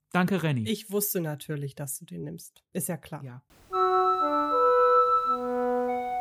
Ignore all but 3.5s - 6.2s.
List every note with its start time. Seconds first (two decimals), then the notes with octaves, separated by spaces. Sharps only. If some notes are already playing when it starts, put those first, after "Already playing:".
3.73 F#4 E6
4.22 D4
4.53 B4
5.27 B3
5.88 F#5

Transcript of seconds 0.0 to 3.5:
Danke, Renny. Ich wusste natürlich, dass du den nimmst. Ist ja klar. Ja.